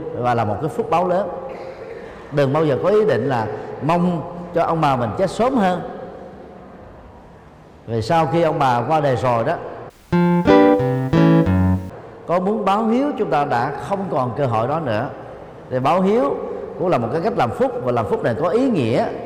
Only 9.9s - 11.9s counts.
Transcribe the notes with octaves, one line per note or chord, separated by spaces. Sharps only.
F3
A#3 D4 G4 B4
C3
E3 A3 C#4
F#2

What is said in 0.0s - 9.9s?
và là một cái phúc báo lớn. Đừng bao giờ có ý định là mong cho ông bà mình chết sớm hơn. Vì sau khi ông bà qua đời rồi đó,